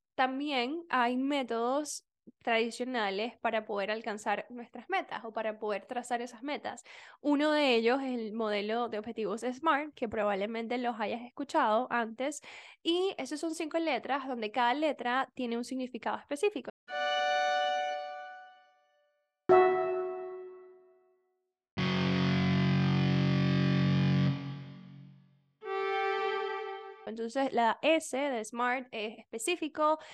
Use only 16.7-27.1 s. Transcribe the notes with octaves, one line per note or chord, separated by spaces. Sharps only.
D5 F#5
F#4 E5
C#3 F#3
G4 A4